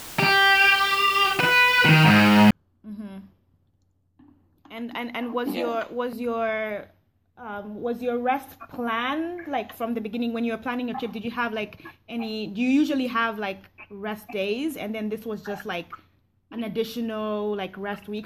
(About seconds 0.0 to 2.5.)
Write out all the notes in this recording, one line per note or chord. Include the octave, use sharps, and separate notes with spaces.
G4
B4
D#3
G#2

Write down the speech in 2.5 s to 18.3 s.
Mm-hmm. And and and was yeah. your was your um, was your rest planned like from the beginning when you were planning your trip? Did you have like any? Do you usually have like rest days, and then this was just like an additional like rest week?